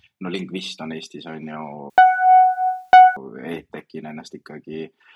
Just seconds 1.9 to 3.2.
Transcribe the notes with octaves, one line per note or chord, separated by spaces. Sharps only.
F#5
F#5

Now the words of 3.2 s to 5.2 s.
EdTechina ennast ikkagi